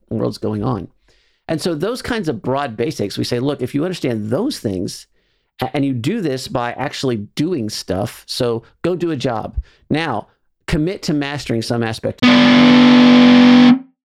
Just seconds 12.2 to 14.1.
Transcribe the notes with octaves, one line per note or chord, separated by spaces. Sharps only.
B3 D4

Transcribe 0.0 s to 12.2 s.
the world's going on. And so those kinds of broad basics, we say, look, if you understand those things, and you do this by actually doing stuff. So go do a job. Now, commit to mastering some aspect